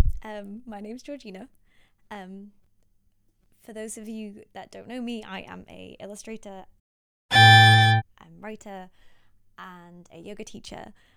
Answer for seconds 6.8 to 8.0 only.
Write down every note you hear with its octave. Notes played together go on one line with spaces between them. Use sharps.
A2 G5 A6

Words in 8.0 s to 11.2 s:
and writer, and a yoga teacher,